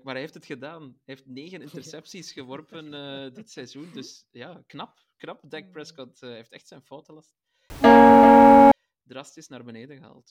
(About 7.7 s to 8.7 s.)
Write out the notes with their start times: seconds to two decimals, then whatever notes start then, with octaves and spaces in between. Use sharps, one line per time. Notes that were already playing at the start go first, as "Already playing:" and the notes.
7.83 A#3 C#4
8.23 A#3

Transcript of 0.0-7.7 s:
Maar hij heeft het gedaan. Hij heeft negen intercepties geworpen dit seizoen. Dus ja, knap. Knap. Dak Prescott heeft echt zijn foutenlast